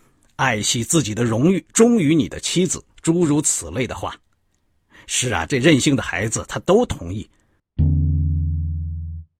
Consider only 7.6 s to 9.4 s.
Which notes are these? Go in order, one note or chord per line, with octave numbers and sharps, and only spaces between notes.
E2 D3 A3 C#4